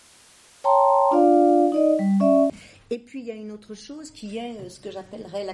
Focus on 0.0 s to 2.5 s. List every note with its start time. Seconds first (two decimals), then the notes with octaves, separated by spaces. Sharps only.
0.64 C#5 G5 A5 A#5 C6
1.11 D4 F4 D5 F5
1.72 D#4 D5 D#5
1.99 G3
2.20 C#4 D5 E5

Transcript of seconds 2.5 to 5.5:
Et puis il y a une autre chose qui est euh, ce que j'appellerais la